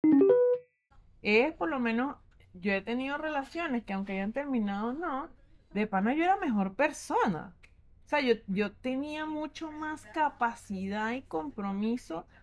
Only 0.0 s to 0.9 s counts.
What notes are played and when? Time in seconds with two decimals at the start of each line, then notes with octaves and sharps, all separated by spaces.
0.04 D#4
0.12 C#4
0.21 G4
0.29 B4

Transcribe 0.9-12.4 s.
es por lo menos, yo he tenido relaciones que aunque hayan terminado no, de pana yo era mejor persona. O sea, yo, yo tenía mucho más capacidad y compromiso